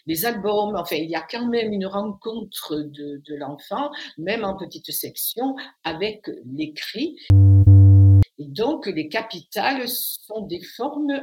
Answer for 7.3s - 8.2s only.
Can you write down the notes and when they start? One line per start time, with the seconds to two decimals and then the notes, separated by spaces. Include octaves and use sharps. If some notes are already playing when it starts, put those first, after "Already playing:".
Already playing: G2
7.66 G2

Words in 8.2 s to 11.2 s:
Et donc, les capitales sont des formes